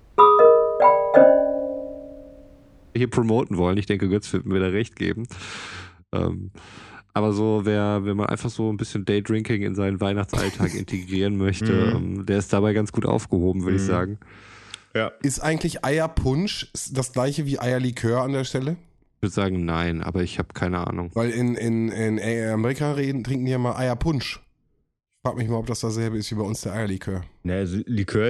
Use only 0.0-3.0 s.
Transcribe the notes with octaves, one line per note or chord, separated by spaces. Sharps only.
G#4 B5 D#6 E6
A#4 D#5
D5 G5 B5
C#4 D4 C5 D5 D#5 G5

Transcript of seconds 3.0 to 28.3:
hier promoten wollen. Ich denke, Götz wird mir da recht geben. Ähm, aber so, wer, wenn man einfach so ein bisschen Daydrinking in seinen Weihnachtsalltag integrieren möchte, ähm, der ist dabei ganz gut aufgehoben, würde ich sagen. Ja. ist eigentlich Eierpunsch das gleiche wie Eierlikör an der Stelle? Ich würde sagen, nein, aber ich habe keine Ahnung. Weil in, in, in Amerika reden, trinken die ja mal Eierpunsch. Ich frag mich mal, ob das dasselbe ist wie bei uns der Eierlikör. Na, also Likör